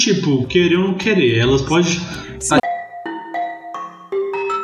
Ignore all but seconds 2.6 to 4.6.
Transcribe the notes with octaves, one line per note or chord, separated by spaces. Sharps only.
F5
E4
F5
C#6
G4
A#5
E6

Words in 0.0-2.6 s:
tipo, querer ou não querer. Elas podem tá,